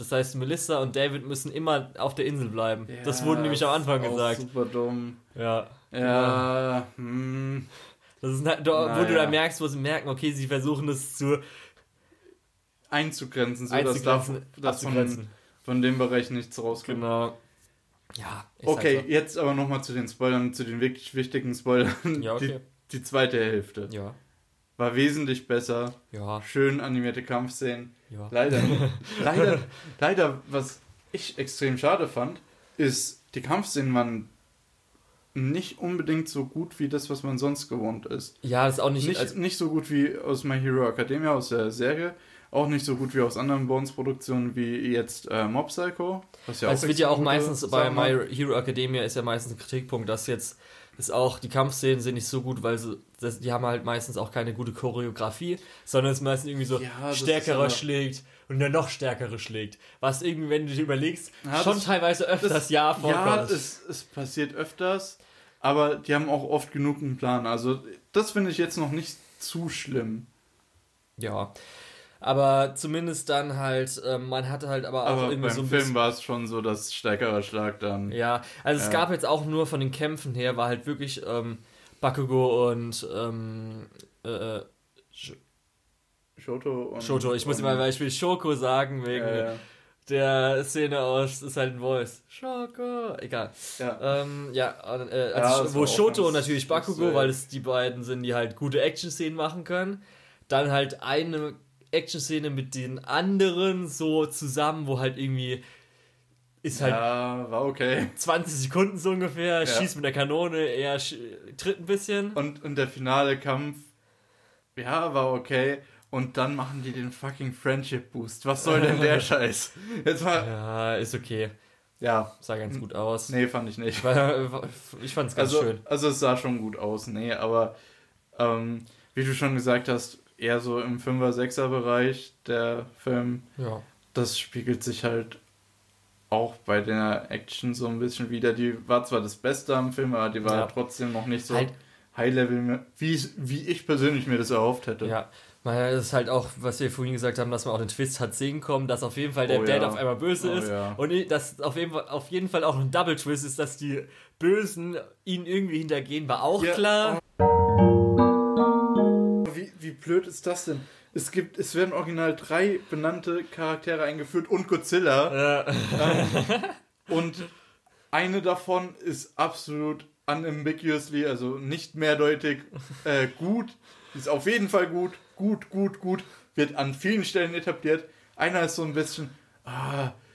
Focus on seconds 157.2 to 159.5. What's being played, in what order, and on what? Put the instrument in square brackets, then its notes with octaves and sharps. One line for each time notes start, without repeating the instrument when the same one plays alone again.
[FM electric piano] F#2 [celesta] A#4 D5 F#5 A#5
[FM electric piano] F2
F#2
G#2
[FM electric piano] F#3 [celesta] F4 A#4 D5 G#5
[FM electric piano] B3 [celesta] A#4 D5 G#5 B5 D6
[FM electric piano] A#3 [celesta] A#4 D#5 F#5 A#5 D6
[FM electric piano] G#3 [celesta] F#4 A#4 D#5 G#5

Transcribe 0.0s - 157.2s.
Das heißt, Melissa und David müssen immer auf der Insel bleiben. das Ja, wurde nämlich am Anfang gesagt. Super dumm. Ja. Ja, hm. Das ist halt, da, wo Naja. du da merkst, wo sie merken, okay, sie versuchen das zu einzugrenzen, so dass, da, einzugrenzen, dass von, von dem Bereich nichts rauskommt. Genau. Ja, ist Okay, halt jetzt aber nochmal zu den Spoilern, zu den wirklich wichtigen Spoilern. Ja, okay. die, die zweite Hälfte so. Ja. War wesentlich besser. Ja. Schön animierte Kampfszenen. Ja. Leider, leider, leider, was ich extrem schade fand, ist, die Kampfszenen waren nicht unbedingt so gut wie das, was man sonst gewohnt ist. Ja, das ist auch nicht, Nicht, also, nicht so gut wie aus My Hero Academia, aus der Serie. Auch nicht so gut wie aus anderen Bones-Produktionen wie jetzt äh, Mob Psycho. Was ja es wird ja auch meistens bei. My Hero Academia ist ja meistens ein Kritikpunkt, dass jetzt ist auch die Kampfszenen sind nicht so gut, weil sie das, die haben halt meistens auch keine gute Choreografie, sondern es ist meistens irgendwie so Ja, stärkerer schlägt und der noch stärkere schlägt. Was irgendwie, wenn du dich überlegst, Ja, schon das- teilweise öfters Das- ja vorkommt. Ja, es, es passiert öfters, aber die haben auch oft genug einen Plan. Also das finde ich jetzt noch nicht zu schlimm. ja. Aber zumindest dann halt, ähm, man hatte halt aber auch Aber irgendwie beim so ein Film war es schon so, dass stärkerer Schlag dann. Ja, also es Ja. gab jetzt auch nur von den Kämpfen her, war halt wirklich ähm, Bakugo und ähm, äh, Sh- Shoto und. Shoto. Ich muss immer Beispiel Shoko sagen, wegen Ja, ja. der Szene aus ist halt ein Voice. Shoko. Egal. ja. Ähm, ja, äh, Ja, also das wo Shoto und natürlich Bakugo, ja. weil es die beiden sind, die halt gute Action-Szenen machen können. Dann halt eine Action-Szene mit den anderen so zusammen, wo halt irgendwie ist halt Ja, war okay. 20 Sekunden so ungefähr, Ja. schießt mit der Kanone, er tritt ein bisschen. Und, und der finale Kampf, ja, war okay. Und dann machen die den fucking Friendship Boost. Was soll denn der Scheiß? Jetzt mal, Ja, ist okay. ja, Sah ganz gut aus. nee, fand ich nicht. War- Ich fand es ganz also, schön. also es sah schon gut aus, nee, aber ähm, wie du schon gesagt hast, eher so im 5er, 6er Bereich der Film, Ja. das spiegelt sich halt auch bei der Action so ein bisschen wieder. Die war zwar das Beste am Film, aber die war Ja. trotzdem noch nicht so Halt- High-Level, wie, wie ich persönlich mir das erhofft hätte. Ja, weil es ist halt auch, was wir vorhin gesagt haben, dass man auch den Twist hat sehen kommen, dass auf jeden Fall der Oh Dad ja. auf einmal böse Oh ist ja. und dass auf jeden, Fall, auf jeden Fall auch ein Double Twist ist, dass die Bösen ihn irgendwie hintergehen, war auch Ja, klar.